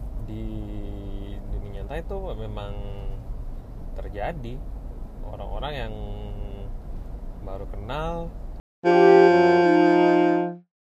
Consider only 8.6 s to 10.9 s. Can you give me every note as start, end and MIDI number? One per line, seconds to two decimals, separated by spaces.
8.85 10.56 53
8.85 9.27 62
8.85 9.27 67
9.29 9.58 42
9.29 9.58 54
9.64 10.48 63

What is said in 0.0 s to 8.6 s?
di dunia nyata itu memang terjadi. Orang-orang yang baru kenal.